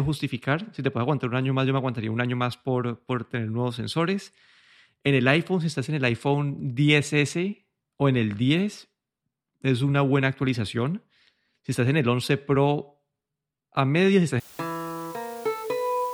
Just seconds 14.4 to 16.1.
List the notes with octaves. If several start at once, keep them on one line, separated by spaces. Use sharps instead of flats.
E3
A#3
A4
B4